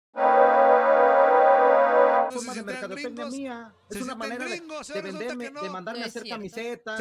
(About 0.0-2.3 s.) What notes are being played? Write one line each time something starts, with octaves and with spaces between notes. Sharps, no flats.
A#3 C4 C#4 D#4 B4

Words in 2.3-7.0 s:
forma de mercadotecnia mía. Es una manera gringos, de, venderme, de mandarme a hacer camisetas.